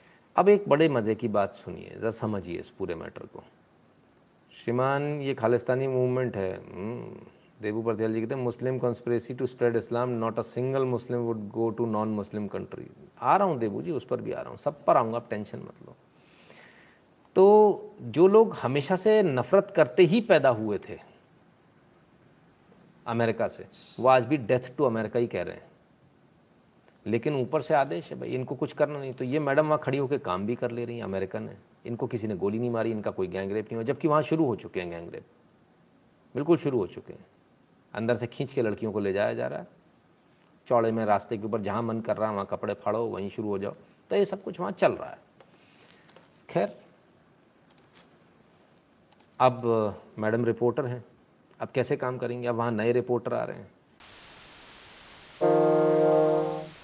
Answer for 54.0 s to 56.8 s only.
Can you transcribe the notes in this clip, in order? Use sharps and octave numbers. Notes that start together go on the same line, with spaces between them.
D#3 F3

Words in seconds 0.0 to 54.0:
अब एक बड़े मज़े की बात सुनिए ज़रा समझिए इस पूरे मैटर को। श्रीमान ये खालिस्तानी मूवमेंट है। हम्म, देबू परदयाल जी कहते हैं Muslim conspiracy to spread Islam not a single Muslim would go to non Muslim country आ रहा हूँ देबू जी उस पर भी आ रहा हूँ। सब पर आऊँगा आप टेंशन मत लो। तो जो लोग हमेशा से नफरत करते ही पैदा हुए थे, अमेरिका से, वो आज भी डेथ टू अमेरिका ही कह रहे हैं। लेकिन ऊपर से आदेश है, भाई, इनको कुछ करना नहीं। तो ये मैडम वहाँ खड़ी होकर काम भी कर ले रही हैं, अमेरिकन है। इनको किसी ने गोली नहीं मारी, इनका कोई गैंग रेप नहीं हुआ, जबकि वहाँ शुरू हो चुके हैं गैंग रेप बिल्कुल शुरू हो चुके हैं। अंदर से खींच के लड़कियों को ले जाया जा रहा है। चौड़े में रास्ते के ऊपर जहाँ मन कर रहा है, वहाँ कपड़े फाड़ो, वहीं शुरू हो जाओ। तो ये सब कुछ वहाँ चल रहा है। खैर अब मैडम रिपोर्टर हैं। अब कैसे काम करेंगे? अब वहाँ नए रिपोर्टर आ रहे हैं।